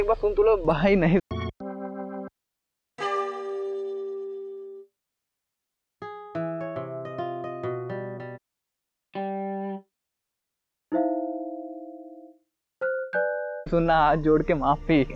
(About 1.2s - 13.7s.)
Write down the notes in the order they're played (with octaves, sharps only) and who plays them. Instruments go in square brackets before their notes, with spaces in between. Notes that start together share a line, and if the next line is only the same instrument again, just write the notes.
[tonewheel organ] F2 A#2 A3 F#4 C#6
G3 C4
[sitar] A#3 G4 D5
[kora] G#4
E3
C#5
C3
D#5
F4
D#5
B2
G3
G3
[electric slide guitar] G3
[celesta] D#4 E4 C5 E5 F5
C5 F6 F#6
B4 D5 G#5 F#6 G6